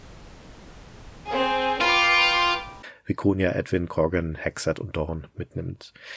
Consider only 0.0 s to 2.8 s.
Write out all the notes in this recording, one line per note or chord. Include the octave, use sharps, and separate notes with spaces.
C4 G#4
F4 B4 G5 D6